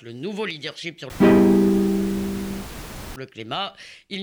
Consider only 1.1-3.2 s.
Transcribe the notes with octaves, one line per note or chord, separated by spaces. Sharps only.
G3 B3 E4 G4 G#4 D#5